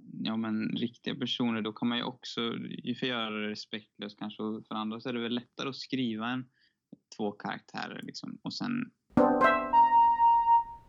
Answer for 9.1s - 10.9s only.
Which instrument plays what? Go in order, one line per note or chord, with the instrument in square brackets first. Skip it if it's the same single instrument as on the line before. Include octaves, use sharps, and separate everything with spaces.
[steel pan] B3 C4 D4
C5 E5
[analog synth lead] A#5